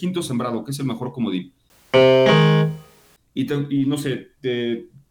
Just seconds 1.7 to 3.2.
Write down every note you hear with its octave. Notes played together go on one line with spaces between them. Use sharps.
C3
D#3 G#3